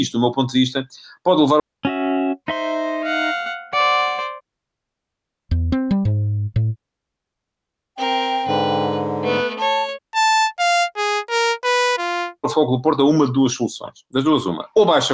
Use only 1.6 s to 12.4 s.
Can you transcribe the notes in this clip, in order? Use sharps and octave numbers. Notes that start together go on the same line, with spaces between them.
C#4 F#4 E5
D#4 C5 E5 C6
F5 F#5
C5 D5 F#5
E2
C4
G3
G#2
A2
C4 A#4 G5
G#2 D3 B4
A3 B3 B4
C#5 A5
A5
F5
G#4
A#4
B4
F4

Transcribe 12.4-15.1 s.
o Foco do Porto a uma de duas soluções. Das duas, uma. Ou baixa